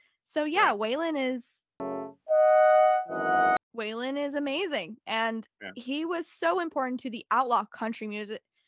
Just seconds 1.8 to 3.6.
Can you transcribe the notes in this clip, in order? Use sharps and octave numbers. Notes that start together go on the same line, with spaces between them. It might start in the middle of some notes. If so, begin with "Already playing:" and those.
Already playing: F#2 C#3 F#3 A3
D#5 F#5
G#1 F#2 E3 D#5 F#5